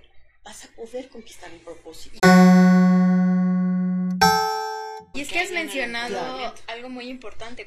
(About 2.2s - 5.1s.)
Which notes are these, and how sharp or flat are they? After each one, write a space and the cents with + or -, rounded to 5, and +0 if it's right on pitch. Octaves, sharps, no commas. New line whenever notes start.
F#3 -25 F#4 +0
A4 -20 G5 +0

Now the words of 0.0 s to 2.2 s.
vas a poder conquistar un propósito.